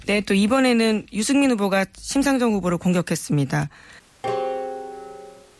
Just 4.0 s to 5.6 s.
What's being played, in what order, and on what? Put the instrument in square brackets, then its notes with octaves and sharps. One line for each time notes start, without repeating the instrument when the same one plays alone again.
[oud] F#3 C4 [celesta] G4 G#4 G5